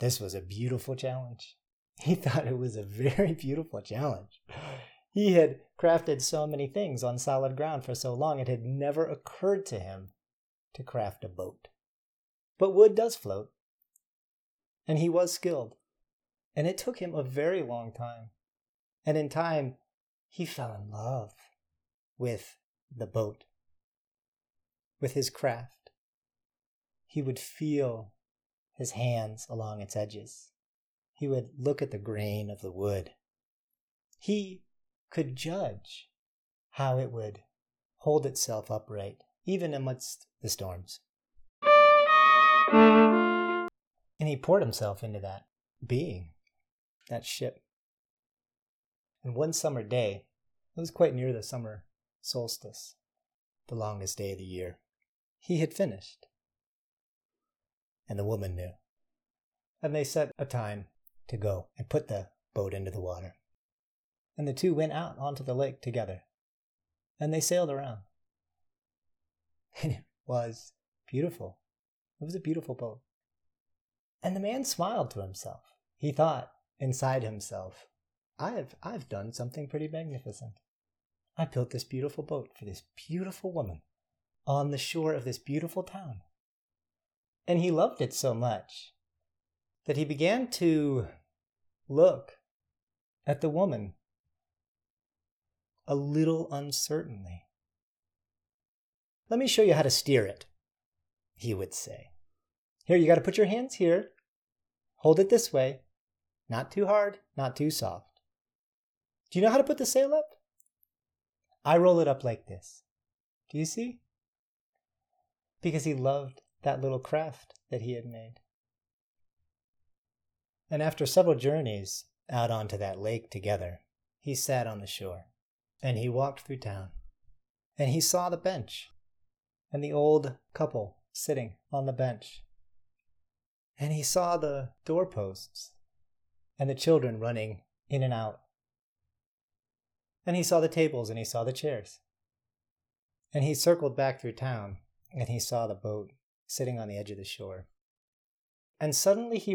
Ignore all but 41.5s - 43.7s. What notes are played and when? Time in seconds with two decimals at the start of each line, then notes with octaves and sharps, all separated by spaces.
41.64 D5
42.09 D#5 C#6
42.70 A3 D4
43.10 F4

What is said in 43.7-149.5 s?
And he poured himself into that being, that ship. And one summer day, it was quite near the summer solstice, the longest day of the year, he had finished. And the woman knew and they set a time to go and put the boat into the water. And the two went out onto the lake together, and they sailed around. And it was beautiful. It was a beautiful boat. And the man smiled to himself. He thought inside himself, I've, I've done something pretty magnificent. I built this beautiful boat for this beautiful woman on the shore of this beautiful town. And he loved it so much that he began to look at the woman a little uncertainly. Let me show you how to steer it, he would say. Here, you got to put your hands here. Hold it this way. Not too hard, not too soft. Do you know how to put the sail up? I roll it up like this. Do you see? Because he loved that little craft that he had made. And after several journeys out onto that lake together, he sat on the shore and he walked through town. And he saw the bench and the old couple sitting on the bench. And he saw the doorposts and the children running in and out. And he saw the tables and he saw the chairs. And he circled back through town and he saw the boat sitting on the edge of the shore. And suddenly he